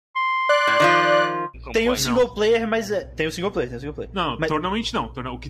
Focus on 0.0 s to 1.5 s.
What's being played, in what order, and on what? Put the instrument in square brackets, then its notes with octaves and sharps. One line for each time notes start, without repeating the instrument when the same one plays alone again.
[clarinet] C6
[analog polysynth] D5 F#6
[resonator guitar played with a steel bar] A2
D#3 F3 F4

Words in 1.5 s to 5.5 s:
campanha? Tem o single não. player, mas é. Tem o single player, tem o single player. Não, mas... Tournament não. O que